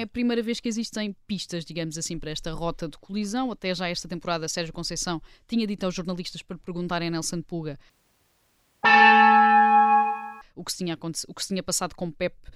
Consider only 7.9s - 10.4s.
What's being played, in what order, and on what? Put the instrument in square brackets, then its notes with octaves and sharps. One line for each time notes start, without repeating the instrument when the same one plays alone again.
[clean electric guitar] A3 A4 A5 [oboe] G#5